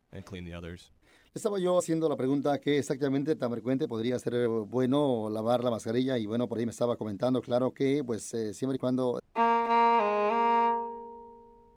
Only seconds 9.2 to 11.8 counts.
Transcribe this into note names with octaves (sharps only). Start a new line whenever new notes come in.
A#3
A#3
G#3
A#3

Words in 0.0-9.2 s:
and clean the others. Estaba yo haciendo la pregunta qué exactamente tan frecuente podría ser eh, bueno lavar la mascarilla y bueno, por ahí me estaba comentando, claro que pues eh, siempre y cuando